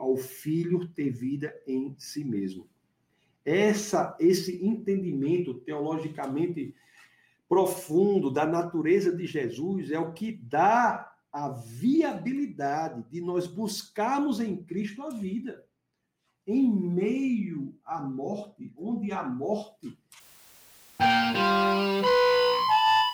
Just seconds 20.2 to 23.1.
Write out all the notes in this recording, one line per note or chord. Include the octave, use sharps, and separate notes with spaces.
A#2 A#3 G5
G3 F4
B4 B5 C6
A5